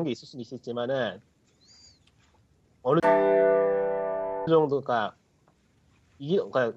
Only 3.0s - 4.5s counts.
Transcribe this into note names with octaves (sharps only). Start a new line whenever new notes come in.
E3 G3 D4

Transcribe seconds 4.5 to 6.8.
정도가 이기, 그러니까